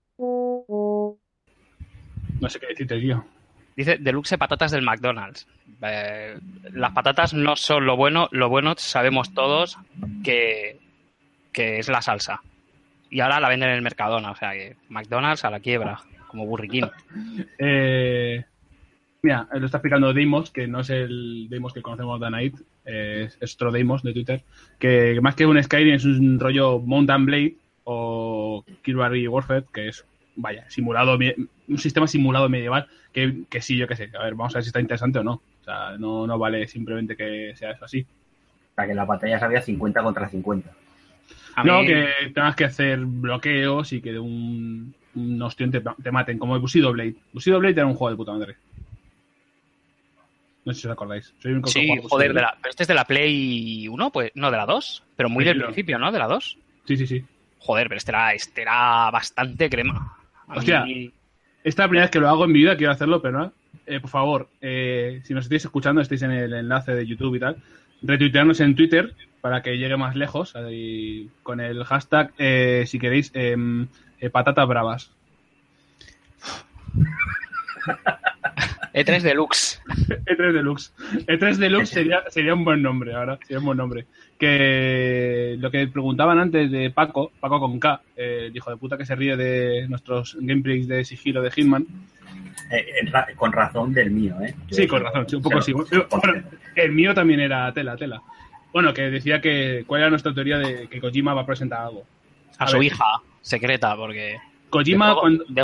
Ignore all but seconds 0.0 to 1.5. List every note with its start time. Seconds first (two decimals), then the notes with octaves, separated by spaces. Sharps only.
0.20 B3
0.70 G#3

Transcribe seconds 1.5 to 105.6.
no sé qué decirte, tío. Dice deluxe patatas del McDonald's. Eh, las patatas no son lo bueno, lo bueno sabemos todos que, que es la salsa. Y ahora la venden en el Mercadona, o sea que McDonald's a la quiebra, como burriquín. Eh, mira, lo está explicando Deimos, que no es el Deimos que conocemos de Night, eh, es otro Deimos de Twitter, que más que un Skyrim es un rollo Mountain Blade o Kirby Warfare, que es, vaya, simulado, un sistema simulado medieval, que, que sí, yo qué sé, a ver, vamos a ver si está interesante o no. O sea, no, no vale simplemente que sea eso así. Para que la batalla sabía 50 contra 50. A No, mí- que tengas que hacer bloqueos y que de un, un ostión te, te maten, como el Bushido Blade. Bushido Blade era un juego de puta madre. No sé si os acordáis. Soy que Sí, joder, de la, pero este es de la Play 1, pues no, de la 2, pero muy Sí, del principio, ¿no? De la 2. Sí, sí, sí. Joder, pero este era, este era bastante crema. A Hostia. mí- Esta es la primera vez que lo hago en mi vida, quiero hacerlo, pero no. Eh, por favor, eh, si nos estáis escuchando, estáis en el enlace de YouTube y tal, retuitearnos en Twitter para que llegue más lejos ahí, con el hashtag, eh, si queréis, em, eh, patatas bravas. E3 E Deluxe. E3 E Deluxe. E3 Deluxe sería, sería un buen nombre ahora, sería un buen nombre. Que lo que preguntaban antes de Paco, Paco con K, eh, el hijo de puta que se ríe de nuestros gameplays de sigilo de Hitman. Eh, ra- con razón del mío, ¿eh? Yo- Sí, con razón, sí, un poco sí. Bueno, el mío también era tela, tela. Bueno, que decía que cuál era nuestra teoría de que Kojima va a presentar algo. A, A su ver. hija secreta, porque Kojima de juego, cuando, de